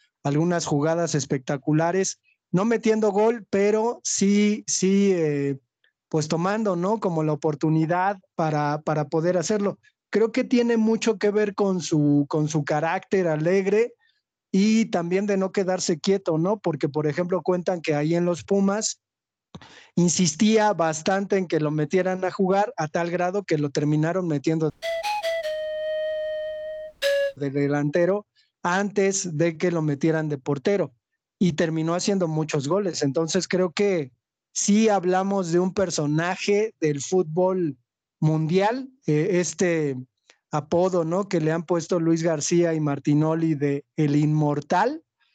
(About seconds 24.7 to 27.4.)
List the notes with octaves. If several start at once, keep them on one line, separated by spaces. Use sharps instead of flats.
E5
G#5
E5
D#5
C#5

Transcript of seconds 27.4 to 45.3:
de delantero antes de que lo metieran de portero y terminó haciendo muchos goles. Entonces creo que sí hablamos de un personaje del fútbol mundial, eh, este apodo, ¿no? Que le han puesto Luis García y Martinoli de El Inmortal,